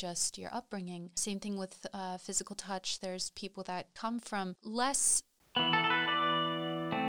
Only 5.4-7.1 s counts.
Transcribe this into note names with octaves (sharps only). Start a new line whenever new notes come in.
E3 B3
A4
A4
B4
D5
A3 C4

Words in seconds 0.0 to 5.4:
just your upbringing. Same thing with uh, physical touch. There's people that come from less